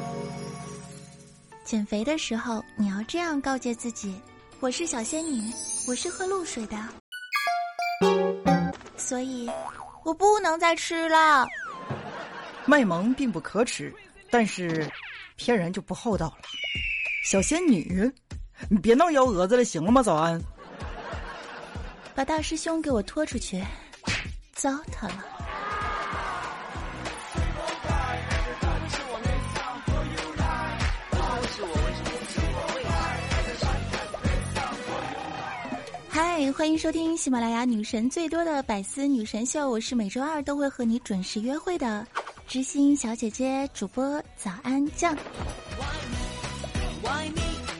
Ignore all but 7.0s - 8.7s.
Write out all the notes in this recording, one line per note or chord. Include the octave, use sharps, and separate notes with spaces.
F#6
D6 G#6 C7 C#7 D#7
F5
F5 D7
F#3 G4 A#4 C#5 G#5
E2 F3 C#4 G5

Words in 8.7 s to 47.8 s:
所以我不能再吃了。卖萌并不可耻，但是骗人就不厚道了。小仙女，你别闹幺蛾子了，行了吗？早安。把大师兄给我拖出去！糟蹋了。嗨，欢迎收听喜马拉雅女神最多的百思女神秀，我是每周二都会和你准时约会的知心小姐姐主播早安酱。